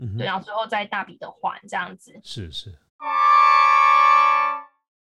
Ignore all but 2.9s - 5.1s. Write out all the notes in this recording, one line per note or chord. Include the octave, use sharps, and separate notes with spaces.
C#4 D5 A5 B5 C#6 D6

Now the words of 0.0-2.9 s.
对，然后最后再大笔的还这样子。是是